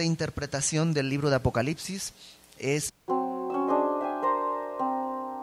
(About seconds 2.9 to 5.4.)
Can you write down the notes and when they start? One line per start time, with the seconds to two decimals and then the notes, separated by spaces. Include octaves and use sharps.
3.08 F#3 C4
3.50 C#4 C#6 E6
3.67 D4 G#4 C5 D#5
4.01 E5 G5 G#5
4.22 A#4 C5 A#5 C6
4.79 C4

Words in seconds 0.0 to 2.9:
interpretación del libro de Apocalipsis es